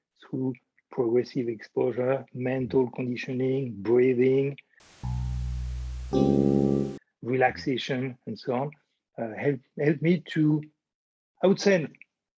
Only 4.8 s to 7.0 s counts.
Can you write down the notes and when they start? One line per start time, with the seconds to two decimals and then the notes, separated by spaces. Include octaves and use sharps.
5.03 B1
6.13 C#2 G3 C4 G4